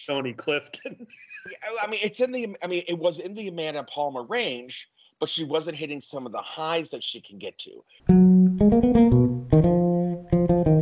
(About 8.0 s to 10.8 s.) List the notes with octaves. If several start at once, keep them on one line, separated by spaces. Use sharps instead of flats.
F#3
G#3
A#3
B3
A#3
B2
D#3
F3
F3
F3
D#3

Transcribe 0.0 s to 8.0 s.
Tony Clifton. I mean, it's in the. I mean, it was in the Amanda Palmer range, but she wasn't hitting some of the highs that she can get to.